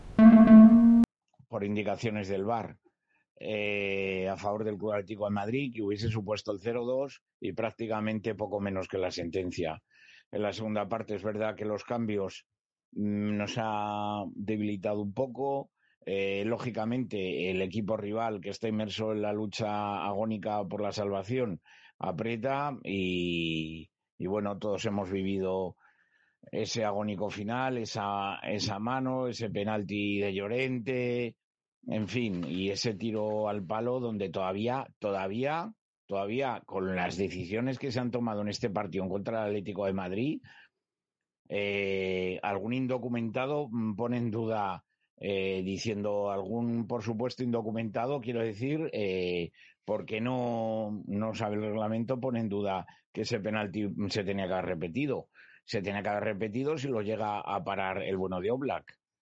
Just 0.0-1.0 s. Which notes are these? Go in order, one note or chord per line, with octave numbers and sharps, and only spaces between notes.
A3
A#3
A3
A#3
A3
A#3